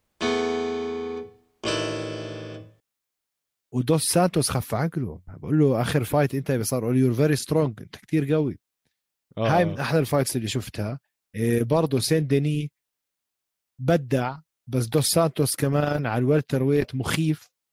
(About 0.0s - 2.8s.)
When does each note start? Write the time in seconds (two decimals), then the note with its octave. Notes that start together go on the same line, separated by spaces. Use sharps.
0.21 E2 A3 B3
1.64 A1 D#3 D4 E4